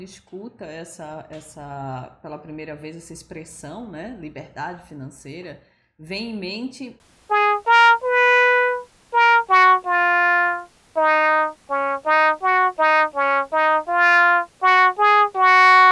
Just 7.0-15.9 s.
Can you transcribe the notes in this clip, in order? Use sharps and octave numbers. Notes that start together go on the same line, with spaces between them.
G#4
A#4
B4
A#4
F#4
F4
D#4
C#4
D#4
F#4
D#4
C#4
D#4
F4
F#4
G#4
F#4